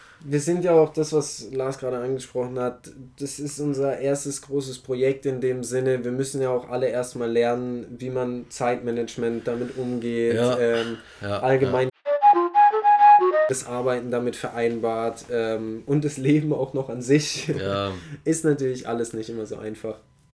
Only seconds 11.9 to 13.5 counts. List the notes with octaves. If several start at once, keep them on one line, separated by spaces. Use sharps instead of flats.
D5
G#5
F4
G#5
A4
G#5
G#5
F#4
D#5